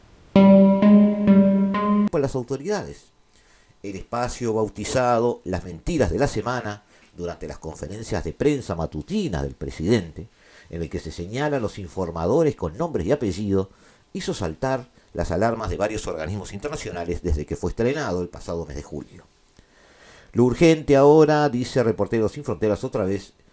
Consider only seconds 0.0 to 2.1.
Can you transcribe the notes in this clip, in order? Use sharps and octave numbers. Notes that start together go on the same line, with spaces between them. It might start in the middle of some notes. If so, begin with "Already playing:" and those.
G3
G#3
G3
G#3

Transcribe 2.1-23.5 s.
por las autoridades. El espacio bautizado Las Mentiras de la Semana, durante las conferencias de prensa matutinas del presidente, en el que se señalan los informadores con nombres y apellidos, hizo saltar las alarmas de varios organismos internacionales desde que fue estrenado el pasado mes de julio. Lo urgente ahora, dice Reporteros Sin Fronteras otra vez,